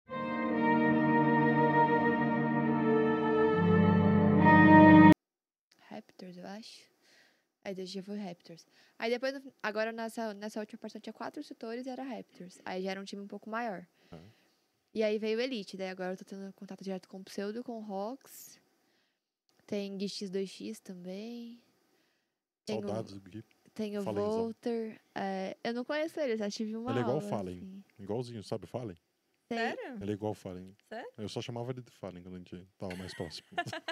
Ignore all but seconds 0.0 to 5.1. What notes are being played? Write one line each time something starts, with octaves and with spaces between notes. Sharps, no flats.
D3 G3 A#3 D#4 C5
A#4
A#4
A4
G2 D3 F3 G#3
D#4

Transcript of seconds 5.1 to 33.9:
Raptors, eu acho. Aí daí já foi Raptors. Aí depois, agora nessa, nessa última partida tinha quatro instrutores e era Raptors. Aí já era um time um pouco maior. Ah. E aí veio o Elite, daí agora eu tô tendo contato direto com o Pseudo, com o Rox. Tem X2X também. Tem o- Saudades do Gui. tem o Fallen, Zão. Volter. é, eu não conheço ele, já tive uma Ele é igual o aula, Fallen. assim. Igualzinho, sabe o Fallen? Sério? Ele é igual o Fallen. Sério? Eu só chamava ele de Fallen quando a gente tava mais próximo.